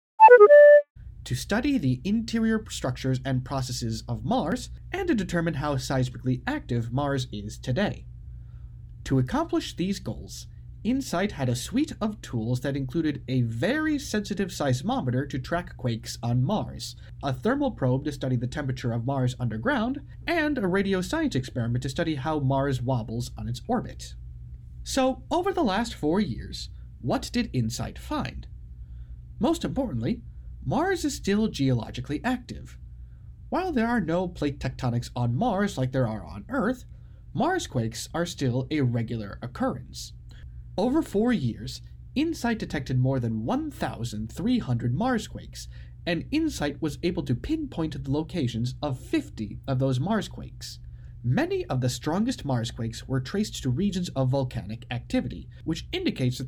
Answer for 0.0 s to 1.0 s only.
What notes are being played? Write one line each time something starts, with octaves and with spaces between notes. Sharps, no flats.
A5
B4
G#4
D5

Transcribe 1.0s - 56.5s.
to study the interior structures and processes of Mars, and to determine how seismically active Mars is today. To accomplish these goals, InSight had a suite of tools that included a very sensitive seismometer to track quakes on Mars, a thermal probe to study the temperature of Mars underground, and a radio science experiment to study how Mars wobbles on its orbit. So, over the last four years, what did InSight find? Most importantly, Mars is still geologically active. While there are no plate tectonics on Mars like there are on Earth, Marsquakes are still a regular occurrence. Over four years, InSight detected more than 1,300 Marsquakes, and InSight was able to pinpoint the locations of 50 of those Marsquakes. Many of the strongest Marsquakes were traced to regions of volcanic activity, which indicates that